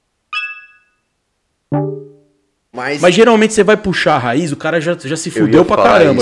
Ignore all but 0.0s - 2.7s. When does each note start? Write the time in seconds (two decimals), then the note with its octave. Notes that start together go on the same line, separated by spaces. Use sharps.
0.33 D#6 F#6 G#6 E7
1.72 D3 D4 G4 G#4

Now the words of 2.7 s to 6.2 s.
Mas, Mas... geralmente você vai puxar a raiz, o cara já, já se eu fudeu pra caramba,